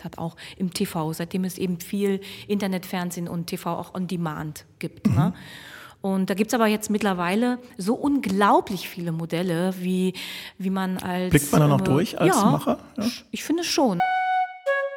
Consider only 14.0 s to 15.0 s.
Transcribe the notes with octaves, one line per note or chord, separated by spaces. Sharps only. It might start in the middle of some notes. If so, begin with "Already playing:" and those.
Already playing: F#5
C#5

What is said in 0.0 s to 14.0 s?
hat, auch im TV, seitdem es eben viel Internetfernsehen und TV auch on demand gibt. Ne? Mhm. Ne? Und da gibt es aber jetzt mittlerweile so unglaublich viele Modelle, wie, wie man als. Blickt man da noch äh, durch als ja, Macher? Ja, ich finde schon.